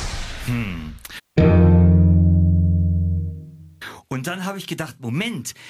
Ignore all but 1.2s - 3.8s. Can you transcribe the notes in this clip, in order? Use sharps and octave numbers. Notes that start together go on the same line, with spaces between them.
F2 D#3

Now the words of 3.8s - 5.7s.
Und dann habe ich gedacht, Moment,